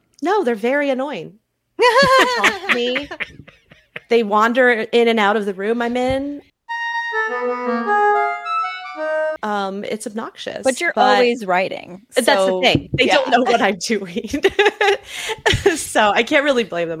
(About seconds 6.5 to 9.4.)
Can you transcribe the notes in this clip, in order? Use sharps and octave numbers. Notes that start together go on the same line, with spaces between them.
A#5
A#5
A4
B3
B3
A#3
G#4
F5
E6
F#5
D6
D#4